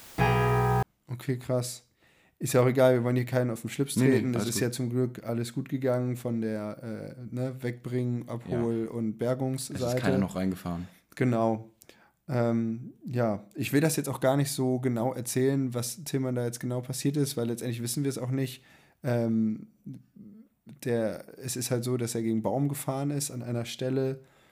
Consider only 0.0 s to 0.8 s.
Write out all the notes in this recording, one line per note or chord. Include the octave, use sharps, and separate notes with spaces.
B1 G#4 G5 A#5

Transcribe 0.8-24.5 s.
Okay, krass. Ist ja auch egal, wir wollen hier keinen auf den Schlips Nee, nee, treten. es ist gut. ja zum Glück alles gut gegangen von der äh, ne, Wegbringen, Abhol- und Es ist Bergungsseite. keiner noch reingefahren. Genau. Ähm, ja, ich will das jetzt auch gar nicht so genau erzählen, was Tillmann da jetzt genau passiert ist, weil letztendlich wissen wir es auch nicht. Ähm, der, es ist halt so, dass er gegen Baum gefahren ist an einer Stelle,